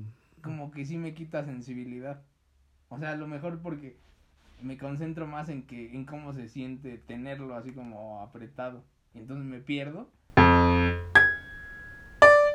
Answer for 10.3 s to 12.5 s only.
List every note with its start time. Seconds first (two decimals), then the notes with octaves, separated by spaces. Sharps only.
10.37 F2
11.15 G#6
12.22 D5